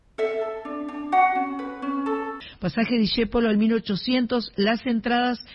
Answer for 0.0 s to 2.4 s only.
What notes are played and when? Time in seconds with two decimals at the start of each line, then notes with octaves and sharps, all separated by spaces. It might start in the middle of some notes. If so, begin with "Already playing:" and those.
0.18 A4 E5
0.41 A4
0.65 D4
0.88 D4
1.12 F#4 F#5
1.35 C#4
1.59 B4
1.82 C#4
2.06 A4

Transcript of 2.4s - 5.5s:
Pasaje Dijépolo al 1800. Las entradas